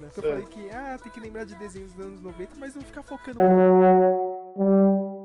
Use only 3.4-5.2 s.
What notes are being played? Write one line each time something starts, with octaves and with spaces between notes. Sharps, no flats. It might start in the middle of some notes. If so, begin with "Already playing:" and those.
Already playing: F#3
G3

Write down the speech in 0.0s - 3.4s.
Que eu É. falei que, ah, tem que lembrar de desenhos dos anos 90, mas não ficar focando